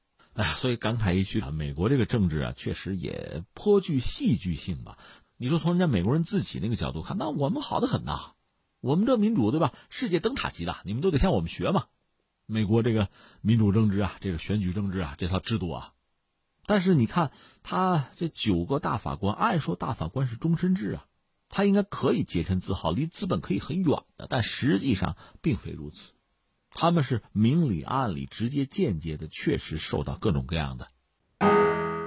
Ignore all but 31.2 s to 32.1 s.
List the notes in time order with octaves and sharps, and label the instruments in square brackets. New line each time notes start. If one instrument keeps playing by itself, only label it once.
[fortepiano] E2 G#3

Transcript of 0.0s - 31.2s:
哎，所以感慨一句啊，美国这个政治啊，确实也颇具戏剧性吧？你说从人家美国人自己那个角度看，那我们好的很呐。”我们这民主对吧？世界灯塔级的，你们都得向我们学嘛。美国这个民主政治啊，这个选举政治啊，这套制度啊。但是你看，他这九个大法官，按说大法官是终身制啊，他应该可以洁身自好，离资本可以很远的。但实际上并非如此，他们是明里暗里、直接间接的，确实受到各种各样的